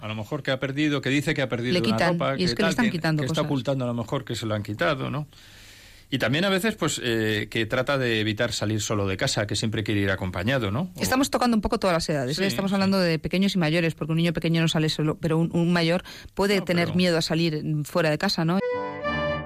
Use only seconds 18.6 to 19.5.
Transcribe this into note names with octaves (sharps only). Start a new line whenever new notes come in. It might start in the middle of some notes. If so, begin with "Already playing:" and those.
Already playing: B4
G2 D3
D#2 D3 D5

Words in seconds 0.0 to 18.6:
A lo mejor que ha perdido, que dice que ha perdido le ropa. Y es que, le están quitando que, está ocultando a lo mejor que se lo han quitado, ¿no? Y también a veces, pues, eh, que trata de evitar salir solo de casa, que siempre quiere ir acompañado, ¿no? Estamos tocando un poco todas las edades. ¿eh? Estamos hablando de pequeños y mayores, porque un niño pequeño no sale solo, pero un, mayor puede tener miedo a salir fuera de casa, ¿no?